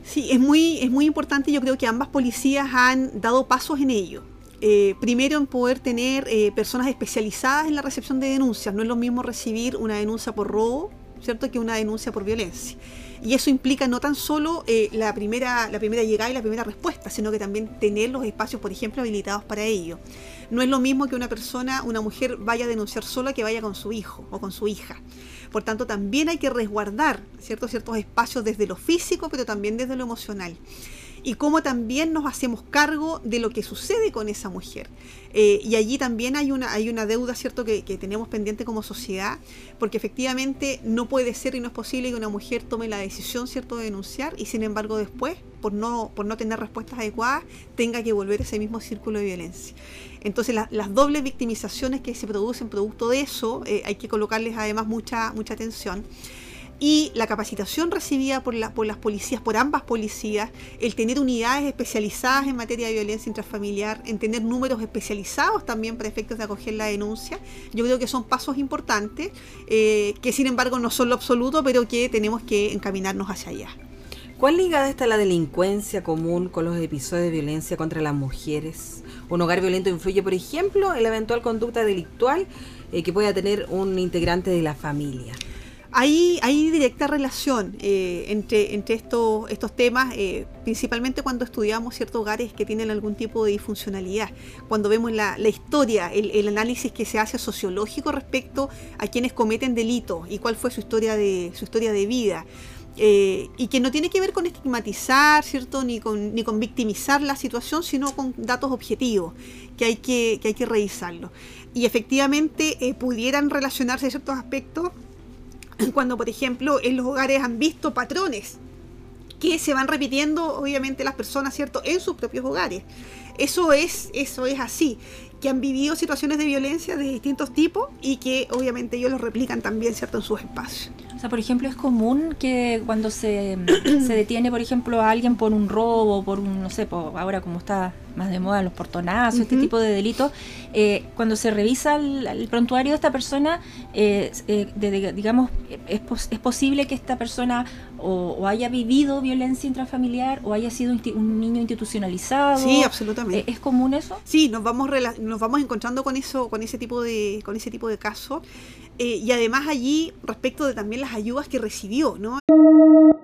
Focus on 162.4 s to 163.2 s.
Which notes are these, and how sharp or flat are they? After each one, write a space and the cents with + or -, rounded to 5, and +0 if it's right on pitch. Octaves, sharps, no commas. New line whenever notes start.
D#4 +0 D#5 +40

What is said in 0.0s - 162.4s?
Sí, es muy, es muy importante. Yo creo que ambas policías han dado pasos en ello. Eh, primero en poder tener eh, personas especializadas en la recepción de denuncias. No es lo mismo recibir una denuncia por robo, ¿cierto?, que una denuncia por violencia. Y eso implica no tan solo eh, la, primera, la primera llegada y la primera respuesta, sino que también tener los espacios, por ejemplo, habilitados para ello. No es lo mismo que una persona, una mujer, vaya a denunciar sola que vaya con su hijo o con su hija. Por tanto, también hay que resguardar ¿cierto? ciertos espacios desde lo físico, pero también desde lo emocional y cómo también nos hacemos cargo de lo que sucede con esa mujer. Eh, y allí también hay una, hay una deuda, ¿cierto?, que, tenemos pendiente como sociedad, porque efectivamente no puede ser y no es posible que una mujer tome la decisión, ¿cierto?, de denunciar y sin embargo después, por no, por no tener respuestas adecuadas, tenga que volver a ese mismo círculo de violencia. Entonces las dobles victimizaciones que se producen producto de eso, eh, hay que colocarles además mucha, mucha atención y la capacitación recibida por, por las policías, por ambas policías, el tener unidades especializadas en materia de violencia intrafamiliar, en tener números especializados también para efectos de acoger la denuncia, yo creo que son pasos importantes, eh, que sin embargo no son lo absoluto, pero que tenemos que encaminarnos hacia allá. ¿Cuál ligada está la delincuencia común con los episodios de violencia contra las mujeres? ¿Un hogar violento influye, por ejemplo, en la eventual conducta delictual eh, que pueda tener un integrante de la familia? Hay, directa relación eh, entre, estos, temas, eh, principalmente cuando estudiamos ciertos hogares que tienen algún tipo de disfuncionalidad, cuando vemos la, historia, el, análisis que se hace sociológico respecto a quienes cometen delitos y cuál fue su historia de, su historia de vida. Eh, y que no tiene que ver con estigmatizar, ¿cierto? Ni con, victimizar la situación, sino con datos objetivos que hay que, que, hay que revisarlo. Y efectivamente pudieran relacionarse ciertos aspectos cuando, por ejemplo, en los hogares han visto patrones que se van repitiendo, obviamente, las personas, ¿cierto?, en sus propios hogares. Eso es, eso es así, que han vivido situaciones de violencia de distintos tipos y que obviamente ellos lo replican también, ¿cierto?, en sus espacios. O sea, por ejemplo, es común que cuando se, se detiene, por ejemplo, a alguien por un robo, por un, no sé, por, ahora como está más de moda los portonazos, este tipo de delitos, eh, cuando se revisa el, prontuario de esta persona, eh, eh, digamos, es, es, posible que esta persona o, haya vivido violencia intrafamiliar o haya sido un niño institucionalizado. Sí, absolutamente. ¿Es común eso? Sí, nos vamos, nos vamos encontrando con eso, con ese tipo de, con ese tipo de casos. Eh, y además allí respecto de también las ayudas que recibió, ¿no?